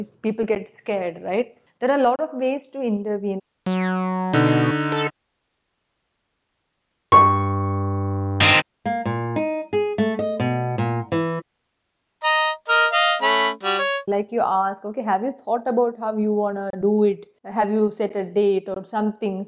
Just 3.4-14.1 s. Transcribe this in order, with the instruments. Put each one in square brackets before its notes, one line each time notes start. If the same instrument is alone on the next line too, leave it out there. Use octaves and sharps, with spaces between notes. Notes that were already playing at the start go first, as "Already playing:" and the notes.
[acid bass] F#3
[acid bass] B2 [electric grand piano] D3 D#4
[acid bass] A4
[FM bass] G2 [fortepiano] C#6
[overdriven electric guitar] D#3 C4
[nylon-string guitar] A#3
A#2
D#4
G#4
A3
D#5
B2
A#2
E3
[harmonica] D#5 A#5
A#4 D#5
D#5 F5
A3 C#4 B5
G3 F#4
C#5